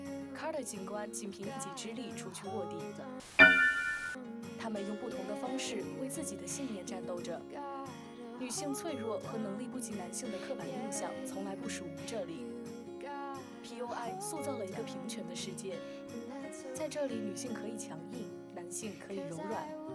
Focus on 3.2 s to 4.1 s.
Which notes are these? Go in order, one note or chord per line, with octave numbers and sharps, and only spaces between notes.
F6 F#6 A6 D7